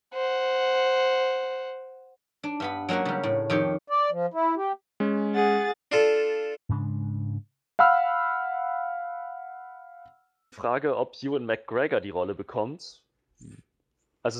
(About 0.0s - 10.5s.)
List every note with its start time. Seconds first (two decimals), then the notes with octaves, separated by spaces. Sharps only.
0.14 C5 F#5
2.43 D4
2.60 G2 B3 B5
2.89 F#3 G#3 A#3 C#4 F#4
3.05 C#3 G3
3.23 A2
3.50 F2 D#3 G4 C#5
3.88 D5
4.11 F3
4.34 E4
4.57 G4
5.00 G#3 C#4
5.33 G#4 F#5 A6
5.92 D4 F4 A4
6.69 G#2 C#3 G#3 D4
7.79 F5 F#5 B5 E6 F6